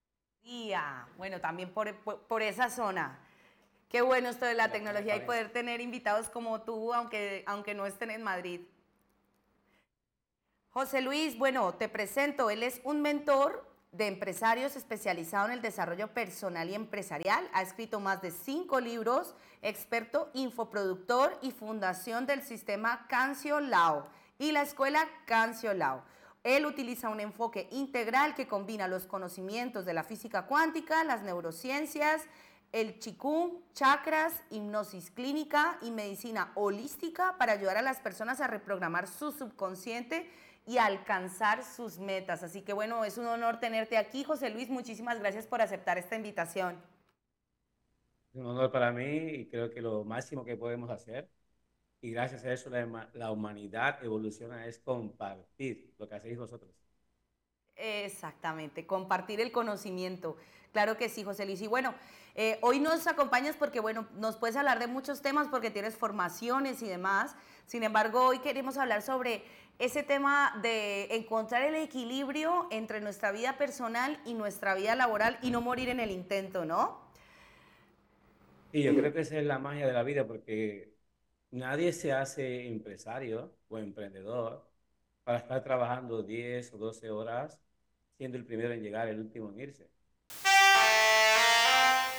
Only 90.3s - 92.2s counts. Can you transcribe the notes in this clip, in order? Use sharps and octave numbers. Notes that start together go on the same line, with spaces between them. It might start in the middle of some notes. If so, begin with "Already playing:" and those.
G4
A3
A#3
C4